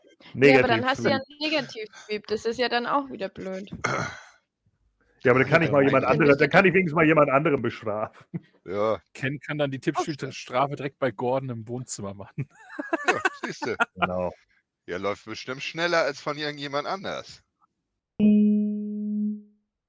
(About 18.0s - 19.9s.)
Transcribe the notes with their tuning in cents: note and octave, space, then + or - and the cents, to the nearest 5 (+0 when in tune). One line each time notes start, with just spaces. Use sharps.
G#3 +15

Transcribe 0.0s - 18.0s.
Negativ. aber dann hast du ja einen Negativ-Sweep. Das ist ja dann auch wieder blöd. ja, aber dann kann ich mal jemand anderes, dann kann ich wenigstens mal jemand anderen bestrafen. ja, Ken kann dann die Tippspielstrafe direkt bei Gordon im Wohnzimmer machen. ja siehst du. Genau. Der läuft bestimmt schneller als von irgendjemand anders.